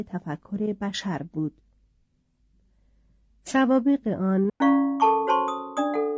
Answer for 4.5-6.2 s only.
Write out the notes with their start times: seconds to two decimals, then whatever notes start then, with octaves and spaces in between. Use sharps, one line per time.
4.60 C#4 E4 F4 D5 F5 C#6
5.00 A4 A#4 A5 C#6 D6
5.27 F#4 C5 C#5 A5 C6 C#6
5.48 D#6
5.77 D4 D5 D#6
5.94 A4 F#5